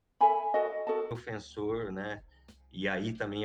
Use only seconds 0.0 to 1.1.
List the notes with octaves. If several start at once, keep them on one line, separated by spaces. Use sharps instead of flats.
A4 E5 G#5 B5
F#4 A4 D#5 A5
F#4 A4 D#5 A5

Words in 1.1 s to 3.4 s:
ofensor, né? E aí também